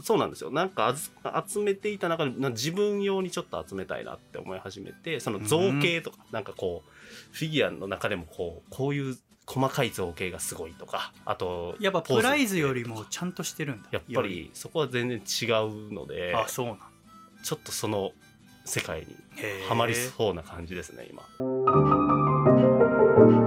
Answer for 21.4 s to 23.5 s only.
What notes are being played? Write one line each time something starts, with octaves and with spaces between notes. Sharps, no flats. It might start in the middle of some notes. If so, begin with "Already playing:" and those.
Already playing: C3
D#6
D2 D3 G3 D6
D#6
D6
C6
C3 G3 A#3 D#5
C5
A#4
A4
A#2 G3 A#3 D#4 A4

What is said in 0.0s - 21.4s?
そうなんですよ。なんか集めていた中で、な自分用にちょっと集めたいなって思い始めて、その造形とか、なんかこう、フィギュアの中でもこう、こういう細かい造形がすごいとか、あと、やっぱプライズよりもちゃんとしてるんだ。ズやっぱりそこは全然違うのであ、そうなんちょっとその世界にへーハマりそうな感じですね、今。